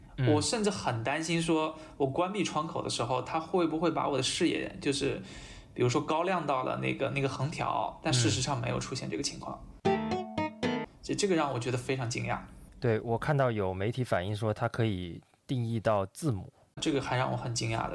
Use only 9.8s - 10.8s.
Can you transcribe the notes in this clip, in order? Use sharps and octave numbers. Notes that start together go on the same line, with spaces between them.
D#2 D#3 A3 G4
F#4
D#4
D#3 A3 B3